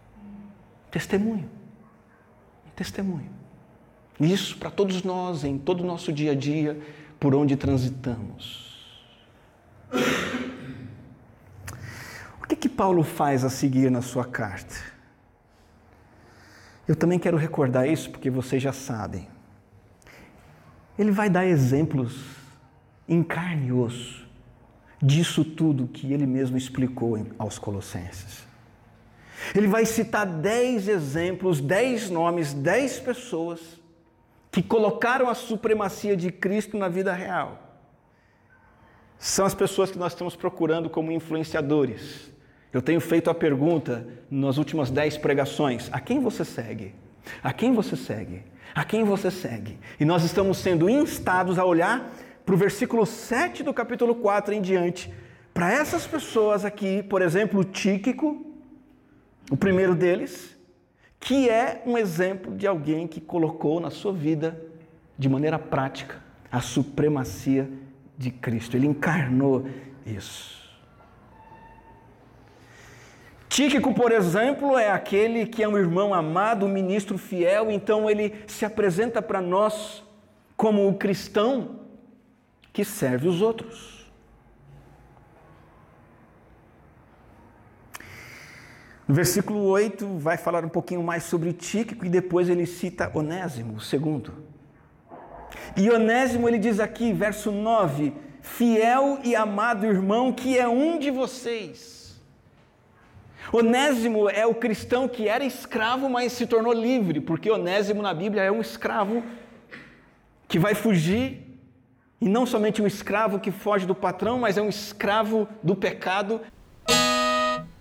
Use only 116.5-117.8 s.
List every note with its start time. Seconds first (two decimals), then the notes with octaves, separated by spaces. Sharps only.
116.89 B3 B4 D#5 G#5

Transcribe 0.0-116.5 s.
Testemunho. Testemunho. Isso para todos nós, em todo o nosso dia a dia, por onde transitamos. O que, que Paulo faz a seguir na sua carta? Eu também quero recordar isso porque vocês já sabem. Ele vai dar exemplos em carne e osso disso tudo que ele mesmo explicou aos Colossenses. Ele vai citar dez exemplos, dez nomes, dez pessoas que colocaram a supremacia de Cristo na vida real. São as pessoas que nós estamos procurando como influenciadores, eu tenho feito a pergunta nas últimas dez pregações: a quem você segue? A quem você segue? A quem você segue? E nós estamos sendo instados a olhar para o versículo 7 do capítulo 4 em diante, para essas pessoas aqui, por exemplo, Tíquico, o primeiro deles, que é um exemplo de alguém que colocou na sua vida, de maneira prática, a supremacia de Cristo. Ele encarnou isso. Tíquico, por exemplo, é aquele que é um irmão amado, um ministro fiel, então ele se apresenta para nós como o cristão que serve os outros. No versículo 8 vai falar um pouquinho mais sobre Tíquico e depois ele cita Onésimo, o segundo. E Onésimo ele diz aqui, verso 9: Fiel e amado irmão, que é um de vocês Onésimo é o cristão que era escravo, mas se tornou livre, porque Onésimo na Bíblia é um escravo que vai fugir, e não somente um escravo que foge do patrão, mas é um escravo do pecado